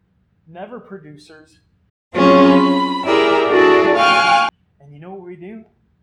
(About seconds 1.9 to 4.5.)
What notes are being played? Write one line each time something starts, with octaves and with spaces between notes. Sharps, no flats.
F#3 C4 C#4 F4 G#4 C#5
B5
E4 G4 G#4 A#4 D5 E5
D4 E4 F#4 G#4 A4 D5
F5 G5 G#5 C#6 F6 F#6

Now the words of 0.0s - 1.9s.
never producers.